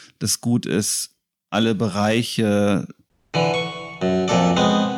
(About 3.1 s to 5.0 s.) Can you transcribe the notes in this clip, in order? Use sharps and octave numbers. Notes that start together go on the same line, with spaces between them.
D3 E3
C#6
F#2
F2 A#2 A4 D5
G#3 B3 C4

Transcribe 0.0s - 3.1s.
das gut ist, alle Bereiche